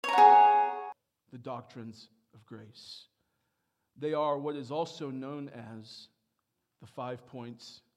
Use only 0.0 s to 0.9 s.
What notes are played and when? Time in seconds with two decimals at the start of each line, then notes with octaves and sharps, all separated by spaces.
0.04 C#5
0.08 A#5
0.13 F#5
0.18 G#4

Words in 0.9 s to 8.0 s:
the doctrines of grace? They are what is also known as the five points